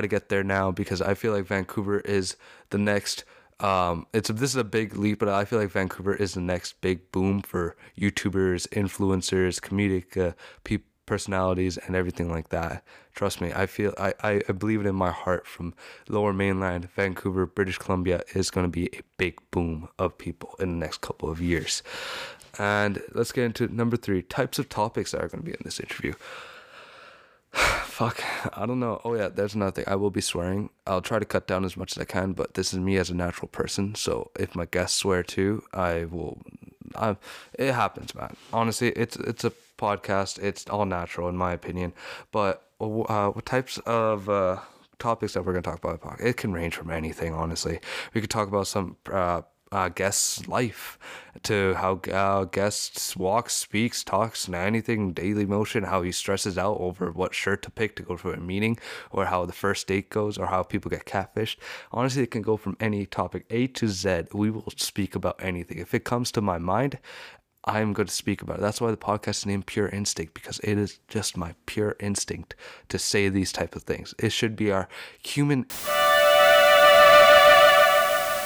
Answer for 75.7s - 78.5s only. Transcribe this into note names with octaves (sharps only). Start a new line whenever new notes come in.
D5 E5 F#5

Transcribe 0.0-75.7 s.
to get there now because I feel like Vancouver is the next um, it's this is a big leap, but I feel like Vancouver is the next big boom for YouTubers, influencers, comedic uh, people personalities and everything like that. Trust me, I feel I, I, believe it in my heart from lower mainland, Vancouver, British Columbia is gonna be a big boom of people in the next couple of years. And let's get into number three, types of topics that are gonna be in this interview. Fuck, I don't know. Oh yeah, there's another thing. I will be swearing. I'll try to cut down as much as I can, but this is me as a natural person. So if my guests swear too, I will. I, it happens, man. Honestly, it's it's a podcast. It's all natural, in my opinion. But uh, what types of uh, topics that we're gonna talk about? It can range from anything. Honestly, we could talk about some. Uh, uh, guest's life to how uh, guests walks, speaks, talks, and anything daily motion, how he stresses out over what shirt to pick to go for a meeting, or how the first date goes, or how people get catfished. Honestly, it can go from any topic A to Z. We will speak about anything. If it comes to my mind, I'm going to speak about it. That's why the podcast is named Pure Instinct because it is just my pure instinct to say these type of things. It should be our human